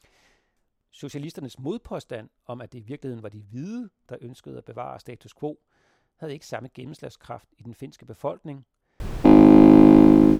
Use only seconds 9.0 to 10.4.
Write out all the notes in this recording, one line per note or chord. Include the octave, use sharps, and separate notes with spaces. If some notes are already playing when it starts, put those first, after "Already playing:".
G#1